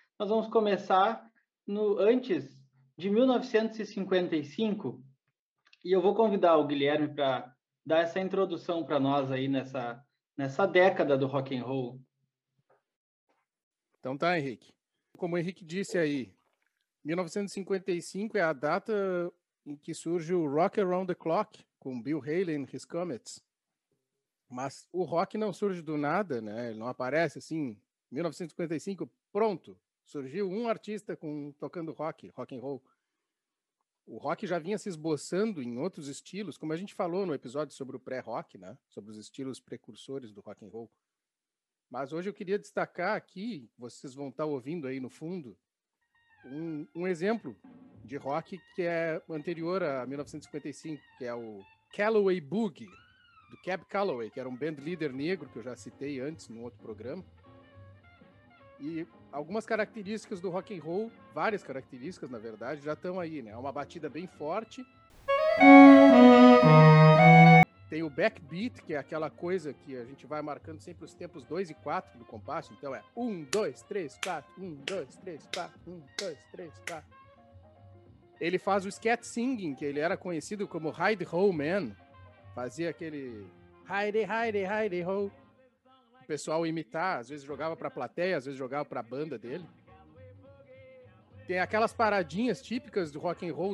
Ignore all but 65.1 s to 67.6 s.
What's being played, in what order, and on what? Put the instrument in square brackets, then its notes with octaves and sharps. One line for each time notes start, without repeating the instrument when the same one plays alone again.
[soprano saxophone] C#5
D#5
E5
[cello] C#4 [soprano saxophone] F#5
[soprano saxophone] E5
[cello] B3 [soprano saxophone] D#5
[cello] D#3
[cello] E3 [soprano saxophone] F#5
[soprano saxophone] F#5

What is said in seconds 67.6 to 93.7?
tem o backbeat, que é aquela coisa que a gente vai marcando sempre os tempos 2 e 4 do compasso, então é 1 2 3 4, 1 2 3 4, 1 2 3 4. Ele faz o scat singing, que ele era conhecido como Hide Ho Man. Fazia aquele Hide, Hide, Hide Ho. O pessoal imitar, às vezes jogava para a plateia, às vezes jogava para a banda dele. Tem aquelas paradinhas típicas do rock and roll